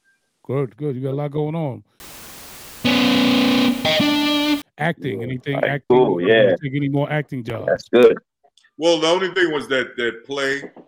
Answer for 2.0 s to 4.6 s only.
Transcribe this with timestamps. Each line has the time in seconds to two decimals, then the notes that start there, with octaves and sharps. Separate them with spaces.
2.85 B3 C#4
3.85 D#5 G5
4.01 D4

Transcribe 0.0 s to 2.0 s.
Good, good. You got a lot going on.